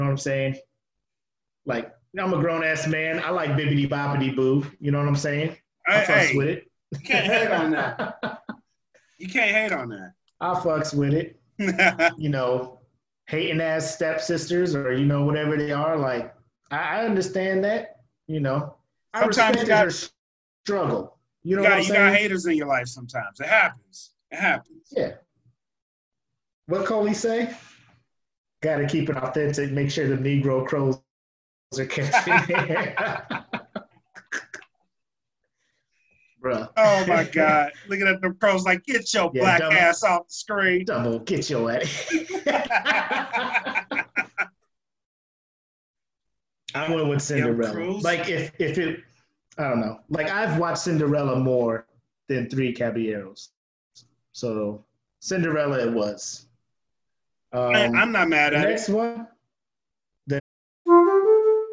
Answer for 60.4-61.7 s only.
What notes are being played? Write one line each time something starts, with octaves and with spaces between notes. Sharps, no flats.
F4
G4
A4
A4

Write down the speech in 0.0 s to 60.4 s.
what I'm saying? Like I'm a grown ass man. I like Bibbidi Bobbidi Boo. You know what I'm saying? I Hey, fucks with it. you can't hate on that. You can't hate on that. I fucks with it. You know, hating ass stepsisters or you know whatever they are. Like I, I understand that. You know, I Sometimes you got- struggle. You know you what got you got haters in your life sometimes. It happens. It happens. Yeah. What Coley say? Got to keep it authentic. Make sure the Negro crows are catching. Bruh. Oh my God! Looking at the pros like, get your Yeah, black dumb- ass off the screen. Double, get your ass. I went with Cinderella. Like if if it, I don't know. Like I've watched Cinderella more than Three Caballeros, so Cinderella it was. Um, I, I'm not mad at it. next one, the